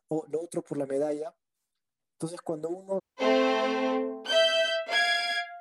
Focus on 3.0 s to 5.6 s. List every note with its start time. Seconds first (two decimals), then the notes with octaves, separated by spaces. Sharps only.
3.18 A3 C4 C5
4.26 E5 G6
4.89 F5 G#6 D7